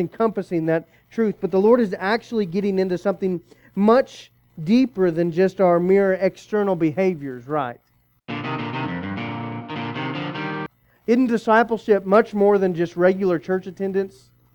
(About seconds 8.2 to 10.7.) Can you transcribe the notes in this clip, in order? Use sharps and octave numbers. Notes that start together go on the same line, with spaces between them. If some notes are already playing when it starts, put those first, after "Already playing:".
A#2 D3
C3 D#3
A#2 D3
C3 D#3
G2
F2
G2
A#2 D3
D#3
A#2 D3
C3 D#3
D3 F3
D#3 G3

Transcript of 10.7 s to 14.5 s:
Isn't discipleship much more than just regular church attendance?